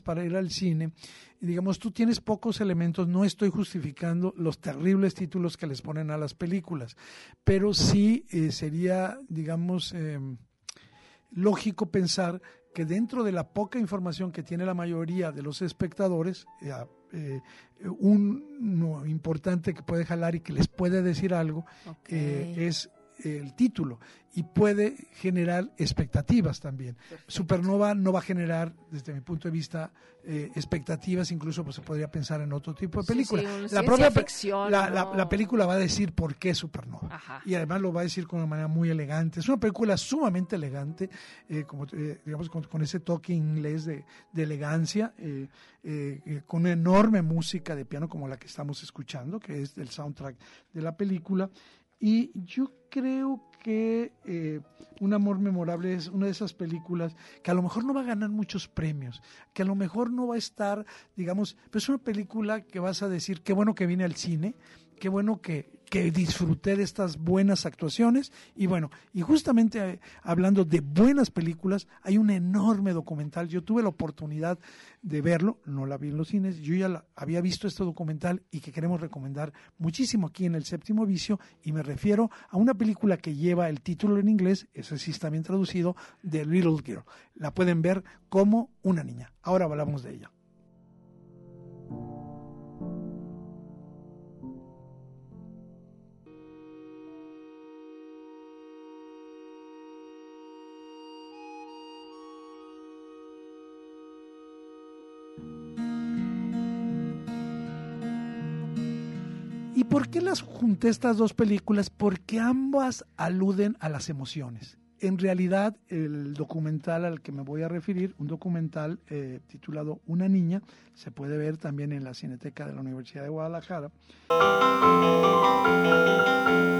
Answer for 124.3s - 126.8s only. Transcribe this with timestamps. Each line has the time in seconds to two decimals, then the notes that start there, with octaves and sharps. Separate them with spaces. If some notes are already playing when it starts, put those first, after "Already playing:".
Already playing: E3 C6 E6
124.40 G3 D6 F6
124.61 C4 C6 E6
124.81 F2 C6 E6
125.02 E3
125.23 G3 D6
125.33 C6
125.42 C4 B5 D6
125.65 F2 F6
125.85 E3
125.92 F6
126.06 G3
126.19 F6
126.26 C4
126.46 F2 F6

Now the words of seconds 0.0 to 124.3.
para ir al cine, digamos, tú tienes pocos elementos, no estoy justificando los terribles títulos que les ponen a las películas, pero sí eh, sería, digamos, lógico pensar que dentro de la poca información que tiene la mayoría de los espectadores, un importante que puede jalar y que les puede decir algo es el título y puede generar expectativas también. Supernova no va a generar, desde mi punto de vista, eh, expectativas, incluso pues, se podría pensar en otro tipo de película. la propia la, película va a decir por qué Supernova. Y además lo va a decir con una manera muy elegante. Es una película sumamente elegante, eh, como, eh, digamos, con, ese toque inglés de, de elegancia, con una enorme música de piano como la que estamos escuchando, que es el soundtrack de la película. Y yo creo que eh, Un Amor Memorable es una de esas películas que a lo mejor no va a ganar muchos premios, que a lo mejor no va a estar, digamos, pero es una película que vas a decir, qué bueno que viene al cine, qué bueno que, que disfruté de estas buenas actuaciones. Y bueno, y justamente eh, hablando de buenas películas, hay un enorme documental. Yo tuve la oportunidad de verlo, no la vi en los cines, yo ya había visto este documental y que queremos recomendar muchísimo aquí en el séptimo vicio. Y me refiero a una película que lleva el título en inglés, ese sí está bien traducido, The Little Girl. La pueden ver como una niña. Ahora hablamos de ella. Por qué las junté estas dos películas? Porque ambas aluden a las emociones. En realidad, el documental al que me voy a referir, un documental eh, titulado Una niña, se puede ver también en la Cineteca de la Universidad de Guadalajara,